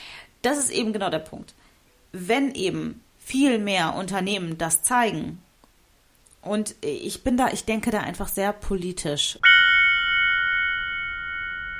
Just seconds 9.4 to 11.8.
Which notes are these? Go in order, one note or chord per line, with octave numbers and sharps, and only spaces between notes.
F6 F#6 A#6 C#7 F#7 G7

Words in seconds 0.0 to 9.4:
Das ist eben genau der Punkt. Wenn eben viel mehr Unternehmen das zeigen, und ich bin da, ich denke da einfach sehr politisch.